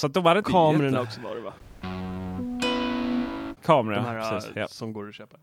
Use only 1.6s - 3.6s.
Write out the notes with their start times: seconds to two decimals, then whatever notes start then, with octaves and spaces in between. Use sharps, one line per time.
1.83 F#2
2.38 B3
2.62 C#4 E4 B4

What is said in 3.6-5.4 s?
Kameror, De här precis, eh, ja. som går att köpa.